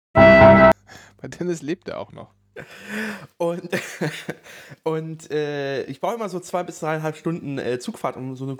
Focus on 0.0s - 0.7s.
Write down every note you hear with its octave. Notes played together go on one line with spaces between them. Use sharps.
C2 E5
C2